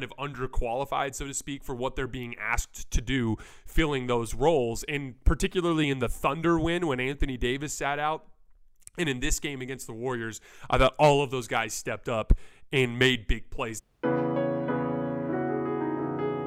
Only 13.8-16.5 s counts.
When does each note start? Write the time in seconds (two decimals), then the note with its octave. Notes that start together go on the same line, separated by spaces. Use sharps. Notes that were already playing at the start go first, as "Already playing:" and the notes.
14.03 E2 C#3 E3 B4
14.36 C#5
14.68 E2 C#3 E3 B4
15.29 E4
15.33 E2 C#3 E3 F#4
15.49 G#4
15.65 G#4
15.81 D#4
15.97 E2 C#3 E3 E4
16.19 G#4